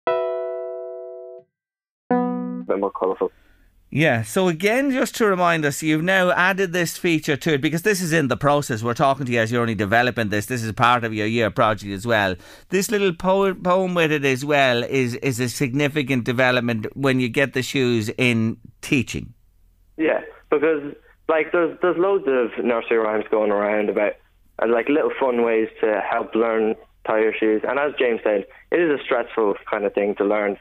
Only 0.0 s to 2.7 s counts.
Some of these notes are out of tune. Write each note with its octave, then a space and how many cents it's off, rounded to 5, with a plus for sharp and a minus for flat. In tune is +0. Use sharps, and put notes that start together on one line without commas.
F#4 +0 B4 +0 E5 +0
F#3 -15 B3 +0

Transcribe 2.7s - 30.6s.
bit more colourful. Yeah, so again, just to remind us, you've now added this feature to it because this is in the process. We're talking to you as you're only developing this. This is part of your year project as well. This little po- poem with it as well is, is a significant development when you get the shoes in teaching. Yeah, because like there's there's loads of nursery rhymes going around about uh, like little fun ways to help learn tie your shoes. And as James said, it is a stressful kind of thing to learn.